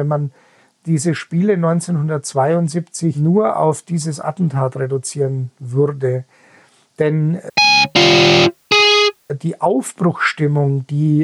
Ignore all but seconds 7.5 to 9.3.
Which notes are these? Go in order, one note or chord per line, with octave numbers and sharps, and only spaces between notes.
C#2 G#5
G3 F4
G#4